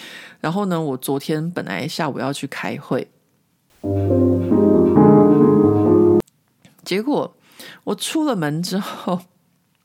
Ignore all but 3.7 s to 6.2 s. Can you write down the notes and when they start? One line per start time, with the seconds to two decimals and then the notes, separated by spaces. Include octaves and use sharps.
3.84 G2
4.06 F3 C4
4.29 F3
4.51 G#3 D#4 G4
4.74 F2
4.96 D3 G#3 D#4 G#4
5.18 D3
5.41 G#3 D#4
5.63 G#2
5.85 F3 G#3